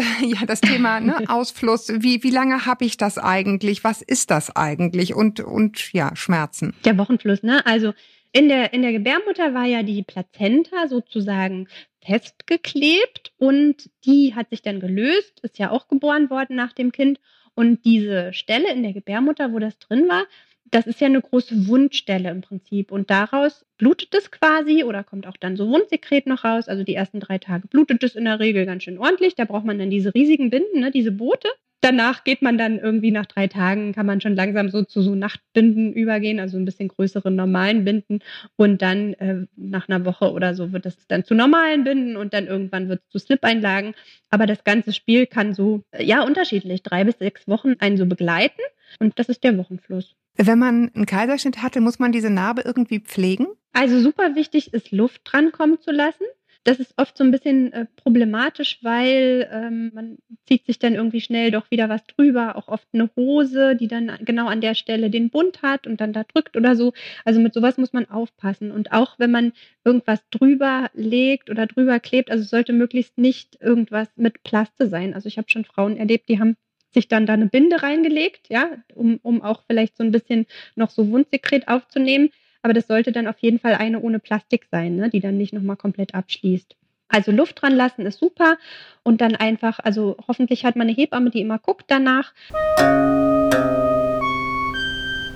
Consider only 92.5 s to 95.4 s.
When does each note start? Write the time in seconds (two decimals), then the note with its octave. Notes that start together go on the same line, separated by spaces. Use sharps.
92.54 D#5
92.77 C#3 F#4
93.51 C3
94.21 C#6
94.74 G6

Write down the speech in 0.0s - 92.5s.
ja das Thema ne, Ausfluss. Wie, wie lange habe ich das eigentlich? Was ist das eigentlich? Und, und ja, Schmerzen. Der Wochenfluss, ne? Also in der, in der Gebärmutter war ja die Plazenta sozusagen festgeklebt und die hat sich dann gelöst, ist ja auch geboren worden nach dem Kind. Und diese Stelle in der Gebärmutter, wo das drin war, das ist ja eine große Wundstelle im Prinzip. Und daraus blutet es quasi oder kommt auch dann so Wundsekret noch raus. Also die ersten drei Tage blutet es in der Regel ganz schön ordentlich. Da braucht man dann diese riesigen Binden, ne, diese Boote. Danach geht man dann irgendwie nach drei Tagen, kann man schon langsam so zu so Nachtbinden übergehen, also ein bisschen größeren normalen Binden. Und dann äh, nach einer Woche oder so wird es dann zu normalen Binden und dann irgendwann wird es zu Slip-Einlagen. Aber das ganze Spiel kann so, ja, unterschiedlich, drei bis sechs Wochen einen so begleiten. Und das ist der Wochenfluss. Wenn man einen Kaiserschnitt hatte, muss man diese Narbe irgendwie pflegen? Also super wichtig ist, Luft drankommen zu lassen. Das ist oft so ein bisschen äh, problematisch, weil ähm, man zieht sich dann irgendwie schnell doch wieder was drüber, auch oft eine Hose, die dann genau an der Stelle den Bund hat und dann da drückt oder so. Also mit sowas muss man aufpassen. Und auch wenn man irgendwas drüber legt oder drüber klebt, also sollte möglichst nicht irgendwas mit Plaste sein. Also ich habe schon Frauen erlebt, die haben sich dann da eine Binde reingelegt, ja, um, um auch vielleicht so ein bisschen noch so Wundsekret aufzunehmen. Aber das sollte dann auf jeden Fall eine ohne Plastik sein, ne, die dann nicht nochmal komplett abschließt. Also Luft dran lassen ist super und dann einfach, also hoffentlich hat man eine Hebamme, die immer guckt danach